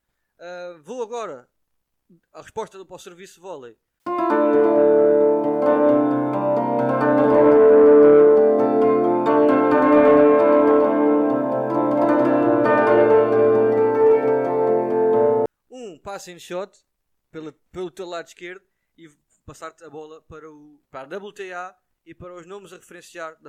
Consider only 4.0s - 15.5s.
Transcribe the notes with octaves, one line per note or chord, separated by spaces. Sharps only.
F4
E4
A3 D4
D3
E4
D3
F3
A3
D3
A#3 C4 D4
C3
C3
G3
A#3
C3
C4
D3 D4
C4
A3
D4 E4
D3
E4
A3
D4
D3
E4
A3
F4
A3 G4
C3 A4
C3 F4
F3
A3 D4
C3 C4
D3 D4
C4
A3 D4
C4
D3
A3 E4
D4
D3
C4
A3 D4
A#3
C3
C3
F3 D4 E4
C4
A#3 E4
D4
C3
E4
A#2
A3 D4
G4
A#2 F4
A3 A4
A#2 G4
A3 A#4
G4
A3 A4
A4
C3
A4 A#4
C3
G4
F3 A4
A3
C3
A#2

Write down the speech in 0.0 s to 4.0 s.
Uh, vou agora à resposta para o serviço vôlei.